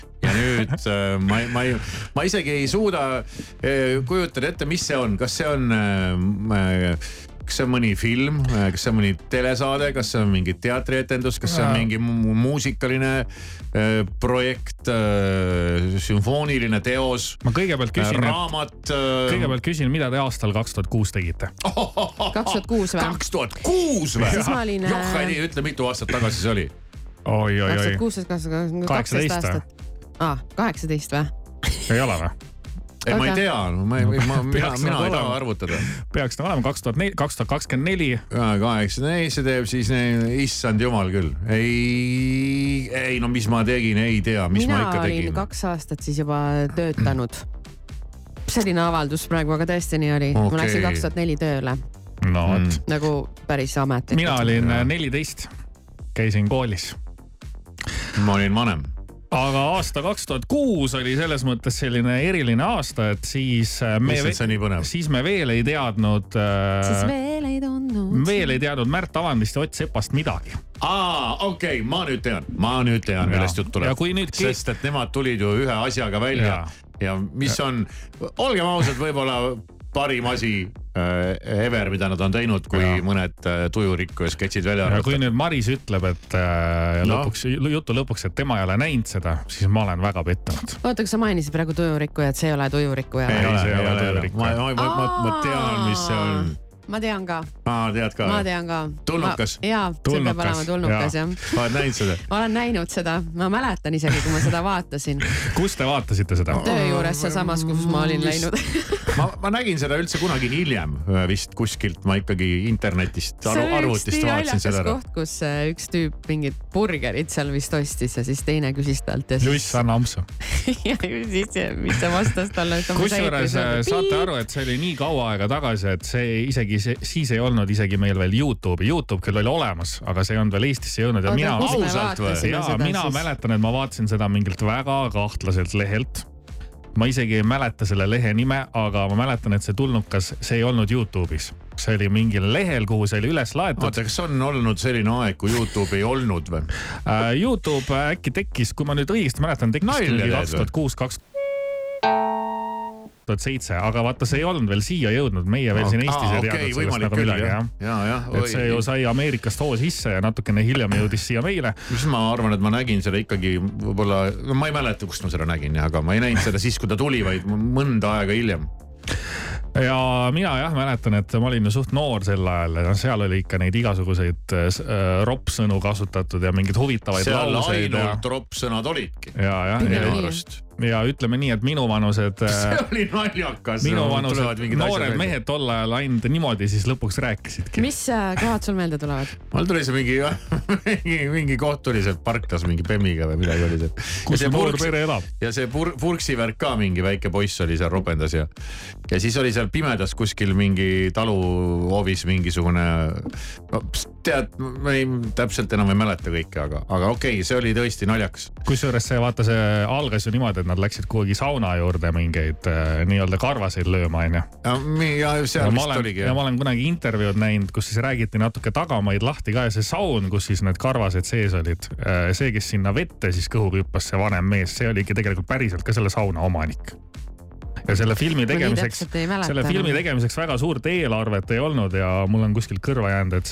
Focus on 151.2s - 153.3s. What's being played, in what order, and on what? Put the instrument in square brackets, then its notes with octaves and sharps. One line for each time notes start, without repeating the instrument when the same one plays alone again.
[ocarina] C#5
[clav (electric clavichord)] A3 G5 [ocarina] A#5